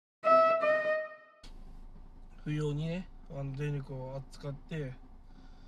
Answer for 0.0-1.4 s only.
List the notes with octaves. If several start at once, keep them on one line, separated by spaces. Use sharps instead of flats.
E5
D#5